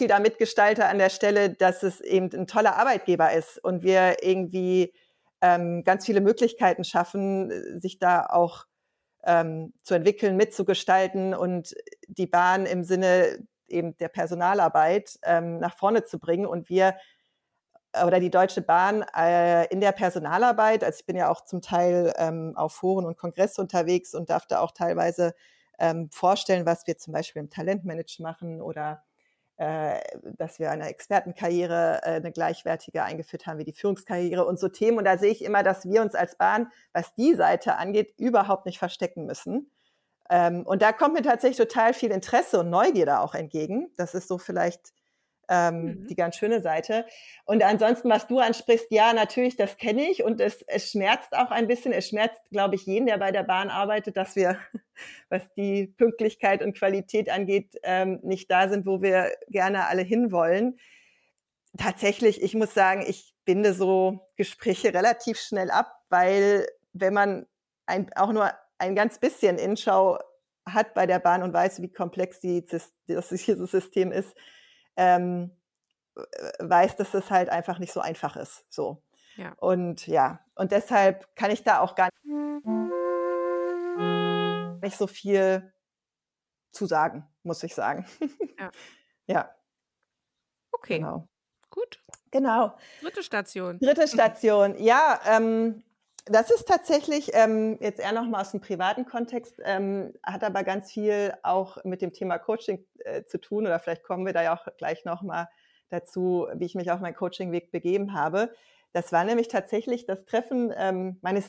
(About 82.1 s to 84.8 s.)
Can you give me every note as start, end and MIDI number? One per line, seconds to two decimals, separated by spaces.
82.25 82.58 62
82.67 82.84 57
82.67 84.49 65
82.91 83.69 72
83.98 84.79 53
83.98 84.72 68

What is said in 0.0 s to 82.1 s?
viel da mitgestalte an der Stelle, dass es eben ein toller Arbeitgeber ist und wir irgendwie ähm, ganz viele Möglichkeiten schaffen, sich da auch ähm, zu entwickeln, mitzugestalten und die Bahn im Sinne eben der Personalarbeit ähm, nach vorne zu bringen und wir oder die Deutsche Bahn äh, in der Personalarbeit, also ich bin ja auch zum Teil ähm, auf Foren und Kongresse unterwegs und darf da auch teilweise ähm, vorstellen, was wir zum Beispiel im Talentmanage machen oder äh, dass wir eine Expertenkarriere, äh, eine gleichwertige eingeführt haben wie die Führungskarriere und so Themen. Und da sehe ich immer, dass wir uns als Bahn, was die Seite angeht, überhaupt nicht verstecken müssen. Ähm, und da kommt mir tatsächlich total viel Interesse und Neugierde auch entgegen. Das ist so vielleicht ähm, mhm. die ganz schöne Seite. Und ansonsten, was du ansprichst, ja, natürlich, das kenne ich und es, es schmerzt auch ein bisschen. Es schmerzt, glaube ich, jeden, der bei der Bahn arbeitet, dass wir, was die Pünktlichkeit und Qualität angeht, ähm, nicht da sind, wo wir gerne alle hinwollen. Tatsächlich, ich muss sagen, ich binde so Gespräche relativ schnell ab, weil wenn man ein, auch nur ein ganz bisschen Inschau hat bei der Bahn und weiß, wie komplex die, das, dieses System ist, ähm, weiß, dass es halt einfach nicht so einfach ist. So. Ja. Und ja, und deshalb kann ich da auch gar